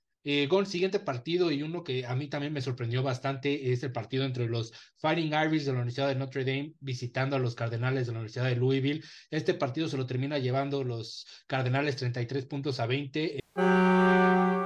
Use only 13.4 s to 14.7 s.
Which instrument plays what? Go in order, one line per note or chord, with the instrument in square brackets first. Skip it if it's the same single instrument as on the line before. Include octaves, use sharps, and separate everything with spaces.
[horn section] F#3 G4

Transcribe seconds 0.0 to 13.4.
Eh, Gon, siguiente partido y uno que a mí también me sorprendió bastante es el partido entre los Fighting Irish de la Universidad de Notre Dame visitando a los Cardenales de la Universidad de Louisville. Este partido se lo termina llevando los Cardenales 33 puntos a 20.